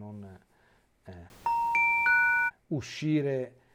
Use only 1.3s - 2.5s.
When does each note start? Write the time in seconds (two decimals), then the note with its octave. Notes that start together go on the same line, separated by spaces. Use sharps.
1.46 A#5
1.75 D7
2.06 F#6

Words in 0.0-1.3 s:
non eh,